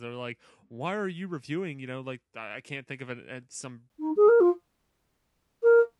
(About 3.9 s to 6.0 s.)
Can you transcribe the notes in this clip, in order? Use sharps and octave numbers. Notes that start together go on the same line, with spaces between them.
D#4
G#4
A#4
F4
A#4